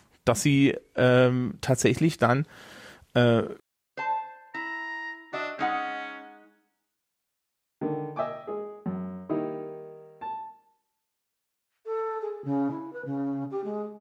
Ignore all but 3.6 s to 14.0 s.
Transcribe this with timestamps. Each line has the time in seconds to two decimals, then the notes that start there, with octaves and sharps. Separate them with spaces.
3.97 C5 A5
4.54 E4 A#5
5.33 D4 F#4 D#5 E5
5.59 G#3 C#4 D#4 F#5
7.81 D3 D#3
8.16 D#5 E5 G5 G#5 D6
8.47 G#3 G#4
8.86 F#2
9.29 D#3 G3 A#3 D#4 E4
10.21 A5
11.85 A4
12.21 G#4
12.44 C#3
12.71 E4
12.93 B4
13.05 C#3
13.51 G4
13.64 G#3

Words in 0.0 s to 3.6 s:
dass sie ähm, tatsächlich dann äh,